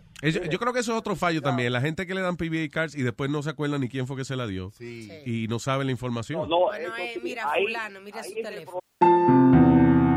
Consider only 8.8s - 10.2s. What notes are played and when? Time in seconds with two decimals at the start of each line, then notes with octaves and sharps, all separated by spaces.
9.01 F3 A5
9.28 C3
9.53 E2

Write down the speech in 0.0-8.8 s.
Eso- yo creo que eso es otro fallo también. La gente que le dan PBA cards y después no se acuerdan ni quién fue que se la dio. Y no sabe la información. No, Bueno, eso eh, sí, mira, ahí- fulano, mira ahí su el teléfono.